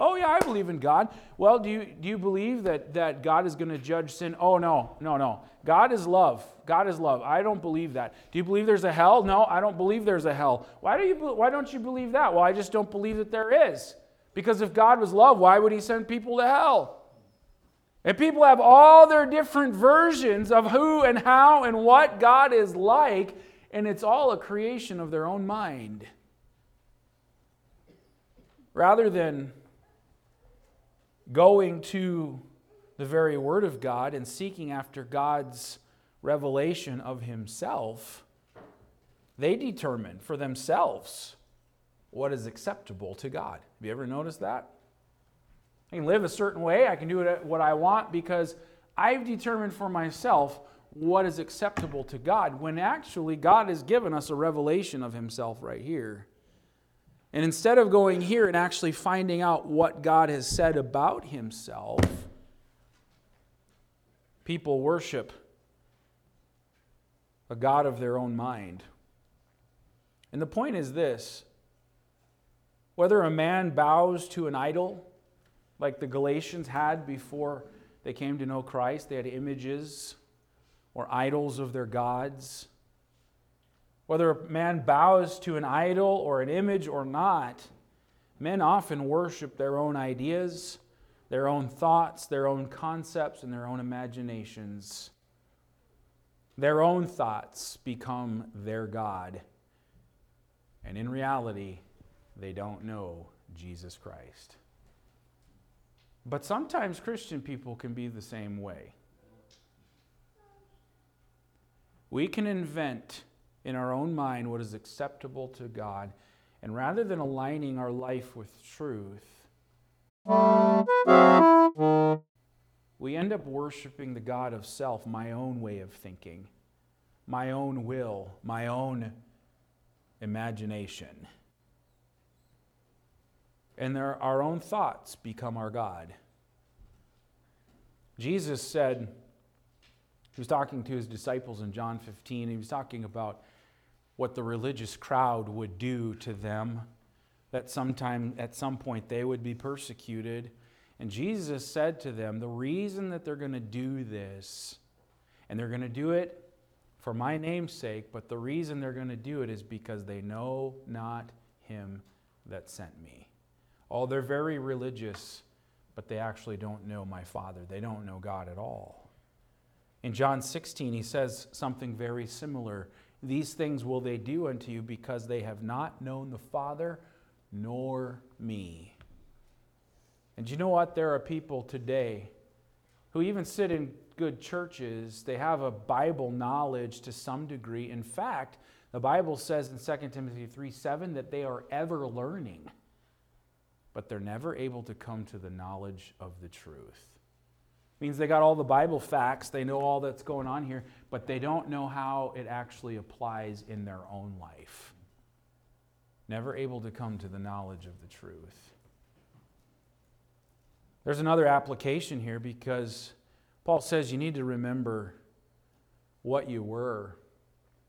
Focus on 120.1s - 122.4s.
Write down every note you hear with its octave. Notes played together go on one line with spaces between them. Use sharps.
G3 A3
B4
F#3 C4 F#4 G#4 E5 F5
E4
D#3